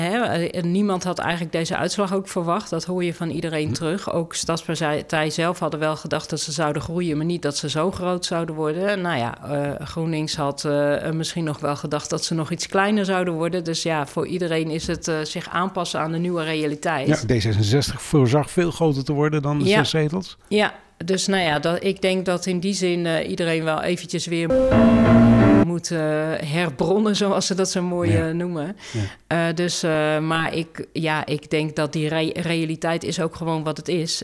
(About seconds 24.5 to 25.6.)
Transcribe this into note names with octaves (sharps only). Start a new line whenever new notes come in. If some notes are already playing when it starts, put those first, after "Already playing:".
Already playing: C4
A#1 A#2 A3
A#1 A#2 A3
A2 G3 D4